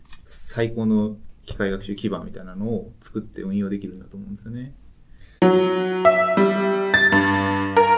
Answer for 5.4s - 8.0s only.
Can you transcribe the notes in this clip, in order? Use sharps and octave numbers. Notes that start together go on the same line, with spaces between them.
F#3
E5
G3
A6
G2
A#4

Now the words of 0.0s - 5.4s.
最高の機械学習基盤みたいなのを作って運用できるんだと思うんですよね。